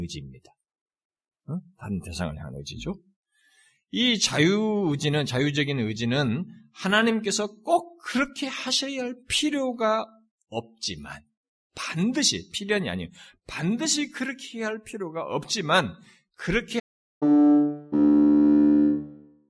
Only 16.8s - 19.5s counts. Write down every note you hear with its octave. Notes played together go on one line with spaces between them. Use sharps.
D3
D2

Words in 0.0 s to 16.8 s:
의지입니다. 어? 다른 대상을 향한 의지죠. 이 자유 의지는, 자유적인 의지는 하나님께서 꼭 그렇게 하셔야 할 필요가 없지만, 반드시, 필연이 아니에요. 반드시 그렇게 할 필요가 없지만, 그렇게